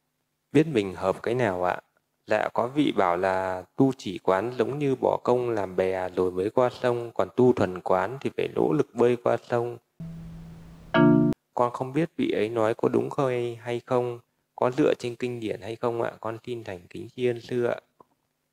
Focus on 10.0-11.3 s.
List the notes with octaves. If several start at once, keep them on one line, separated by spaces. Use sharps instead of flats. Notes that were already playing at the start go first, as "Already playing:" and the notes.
Already playing: E3
C#3 E3 A#3 D4 F4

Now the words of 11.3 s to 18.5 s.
Con không biết vị ấy nói có đúng không hay không, có dựa trên kinh điển hay không ạ? Con tin thành kính tri ân sư ạ.